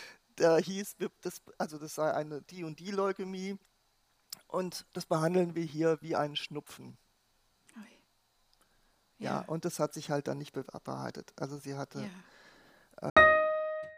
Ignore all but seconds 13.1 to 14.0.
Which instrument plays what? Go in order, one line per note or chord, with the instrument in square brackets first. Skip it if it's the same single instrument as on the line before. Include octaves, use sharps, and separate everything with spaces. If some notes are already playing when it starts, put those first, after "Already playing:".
[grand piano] D#5 D#6 A#6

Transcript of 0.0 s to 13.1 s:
Der hieß, das, also das sei eine die und die Leukämie und das behandeln wir hier wie einen Schnupfen. Ja. ja, und das hat sich halt dann nicht bewahrheitet. Also sie hatte, ja.